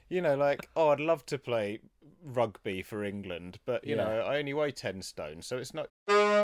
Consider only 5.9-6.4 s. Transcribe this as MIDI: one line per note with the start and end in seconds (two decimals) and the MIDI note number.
6.09 6.40 56